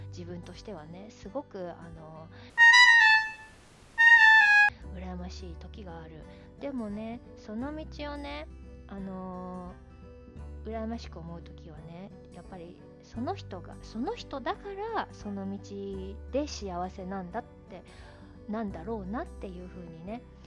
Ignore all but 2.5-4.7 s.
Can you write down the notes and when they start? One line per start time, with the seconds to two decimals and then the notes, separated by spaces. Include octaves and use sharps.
2.59 A#5
2.72 B5
2.86 A#5
3.00 A5
3.99 A#5
4.20 A5
4.41 G#5